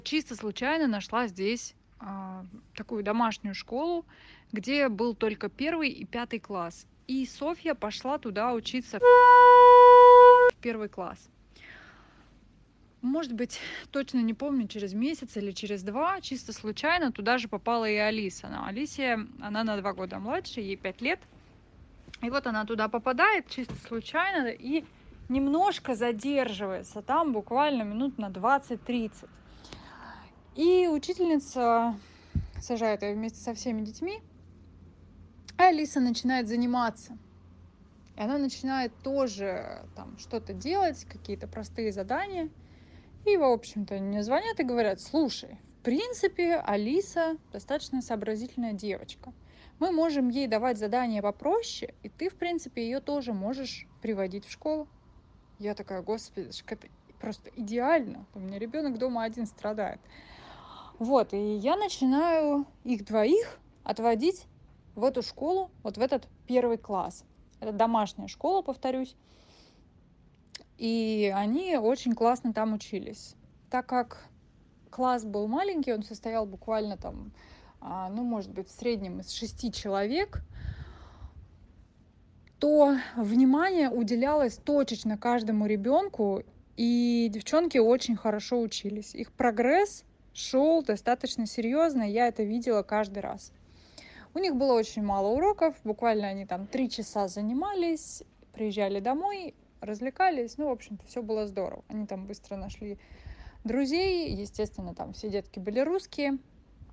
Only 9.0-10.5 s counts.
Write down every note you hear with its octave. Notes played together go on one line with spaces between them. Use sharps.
B4